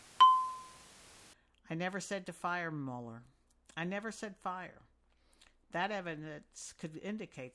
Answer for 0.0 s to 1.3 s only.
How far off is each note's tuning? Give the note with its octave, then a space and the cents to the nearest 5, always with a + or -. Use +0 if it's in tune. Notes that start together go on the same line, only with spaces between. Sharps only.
C6 -25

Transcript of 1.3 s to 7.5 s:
I never said to fire Mueller. I never said fire. That evidence could indicate